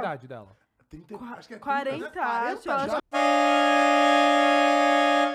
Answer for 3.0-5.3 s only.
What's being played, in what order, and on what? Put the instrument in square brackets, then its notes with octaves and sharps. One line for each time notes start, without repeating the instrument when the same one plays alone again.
[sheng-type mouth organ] D4 C#5 D#5 F5 G#5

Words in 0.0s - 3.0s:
idade dela? 30, acho que é 40, 30, acho, eu acho já?